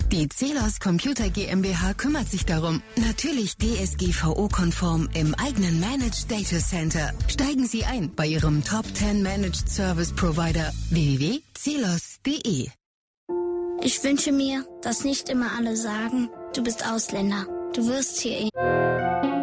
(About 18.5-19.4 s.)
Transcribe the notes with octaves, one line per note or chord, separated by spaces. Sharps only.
E2 B2 C5 F5
F3 F#5
C#4